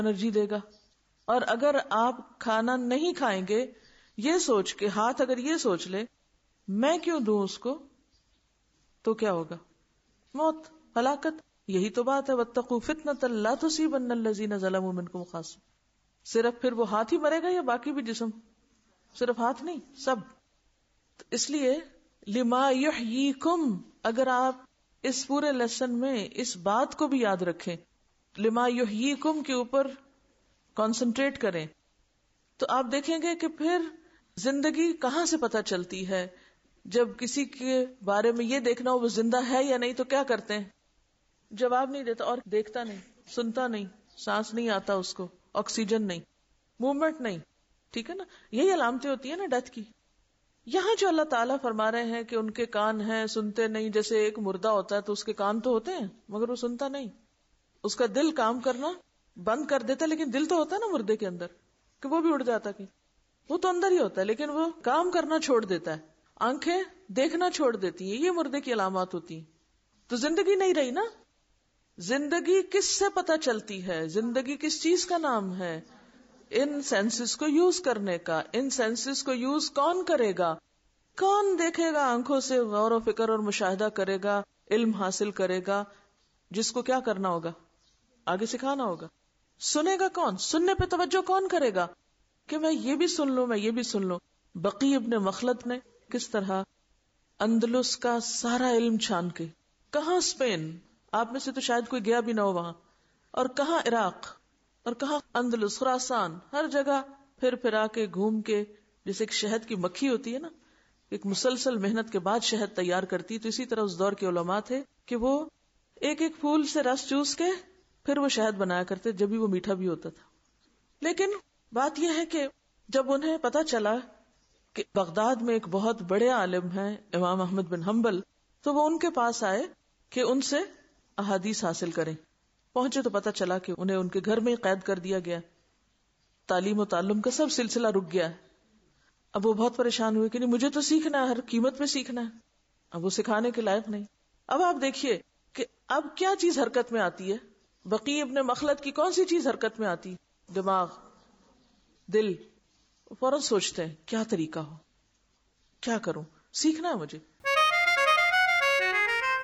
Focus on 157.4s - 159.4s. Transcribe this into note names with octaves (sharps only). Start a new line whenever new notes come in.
C#5
D#5
F5
F5
C#5
D#5
F5
F#5
F5
C#5
F#4
G#4
A#4
C5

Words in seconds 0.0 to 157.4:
انرجی دے گا۔ اور اگر آپ کھانا نہیں کھائیں گے، یہ سوچ کے، ہاتھ اگر یہ سوچ لے، میں کیوں دوں اس کو؟ تو کیا ہوگا؟ موت، ہلاکت، یہی تو بات ہے۔ بتقو فتنا اللہ تو سی بن الزین ظلم کو خاص صرف پھر وہ ہاتھ ہی مرے گا یا باقی بھی جسم؟ صرف ہاتھ نہیں، سب۔ اس لیے لما کم اگر آپ اس پورے لیسن میں اس بات کو بھی یاد رکھیں، لما کم کے اوپر کانسنٹریٹ کریں، تو آپ دیکھیں گے کہ پھر زندگی کہاں سے پتہ چلتی ہے؟ جب کسی کے بارے میں یہ دیکھنا ہو وہ زندہ ہے یا نہیں، تو کیا کرتے ہیں؟ جواب نہیں دیتا اور دیکھتا نہیں، سنتا نہیں، سانس نہیں آتا اس کو، آکسیجن نہیں، موومنٹ نہیں، ٹھیک ہے نا؟ یہی علامتیں ہوتی ہیں نا ڈیتھ کی۔ یہاں جو اللہ تعالیٰ فرما رہے ہیں کہ ان کے کان ہیں، سنتے نہیں، جیسے ایک مردہ ہوتا ہے تو اس کے کان تو ہوتے ہیں، مگر وہ سنتا نہیں۔ اس کا دل کام کرنا بند کر دیتا لیکن دل تو ہوتا ہے نا مردے کے اندر، کہ وہ بھی اڑ جاتا کہ وہ تو اندر ہی ہوتا ہے، لیکن وہ کام کرنا چھوڑ دیتا ہے۔ آنکھیں دیکھنا چھوڑ دیتی ہیں، یہ مردے کی علامات ہوتی ہیں۔ تو زندگی نہیں رہی نا؟ زندگی کس سے پتا چلتی ہے؟ زندگی کس چیز کا نام ہے؟ ان سینسز کو یوز کرنے کا، ان سینسز کو یوز کون کرے گا؟ کون دیکھے گا آنکھوں سے غور و فکر اور مشاہدہ کرے گا، علم حاصل کرے گا؟ جس کو کیا کرنا ہوگا؟ آگے سکھانا ہوگا۔ سنے گا کون؟ سننے پہ توجہ کون کرے گا؟ کہ میں یہ بھی سن لوں، میں یہ بھی سن لوں۔ بقی ابن مخلط نے کس طرح اندلس کا سارا علم چھان کے، کہاں اسپین؟ آپ میں سے تو شاید کوئی گیا بھی نہ ہو وہاں۔ اور کہاں عراق؟ اور کہاں اندلس، خراسان، ہر جگہ پھر پھر آ کے گھوم کے جیسے ایک شہد کی مکھی ہوتی ہے نا، ایک مسلسل محنت کے بعد شہد تیار کرتی۔ تو اسی طرح اس دور کے علماء تھے کہ وہ ایک ایک پھول سے رس چوس کے پھر وہ شہد بنایا کرتے جب بھی وہ میٹھا بھی ہوتا تھا۔ لیکن بات یہ ہے کہ جب انہیں پتا چلا کہ بغداد میں ایک بہت بڑے عالم ہیں امام احمد بن حنبل، تو وہ ان کے پاس آئے کہ ان سے احادیث حاصل کریں۔ پہنچے تو پتا چلا کہ انہیں ان کے گھر میں قید کر دیا گیا۔ تعلیم و تعلم کا سب سلسلہ رک گیا۔ اب وہ بہت پریشان ہوئے کہ نہیں، مجھے تو سیکھنا ہے، ہر قیمت میں سیکھنا ہے۔ اب وہ سکھانے کے لائق نہیں۔ اب آپ دیکھیے کہ اب کیا چیز حرکت میں آتی ہے؟ بقی ابن مخلت کی کون سی چیز حرکت میں آتی؟ دماغ، دل۔ فوراً سوچتے ہیں، کیا طریقہ ہو؟ کیا کروں؟ سیکھنا ہے مجھے۔